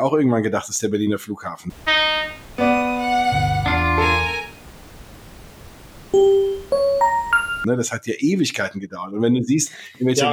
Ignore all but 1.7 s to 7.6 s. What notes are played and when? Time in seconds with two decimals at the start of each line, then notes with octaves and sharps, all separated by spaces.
1.87 D#4
2.58 B3 D5 D#6
2.98 F#5
3.32 G1 D2 B2
3.66 E2 D4 F4
3.98 A4 A#4 G#5
6.14 G4
6.72 C#5
7.01 A#5
7.33 F6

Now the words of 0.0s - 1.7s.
ja auch irgendwann gedacht, das ist der Berliner Flughafen.